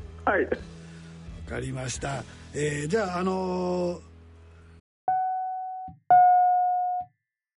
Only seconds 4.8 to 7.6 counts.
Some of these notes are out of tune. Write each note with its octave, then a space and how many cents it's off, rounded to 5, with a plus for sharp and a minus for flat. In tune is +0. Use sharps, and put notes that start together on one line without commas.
F#5 +15
F#5 -40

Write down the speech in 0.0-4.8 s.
え。はい。わかりました、えーじゃああのー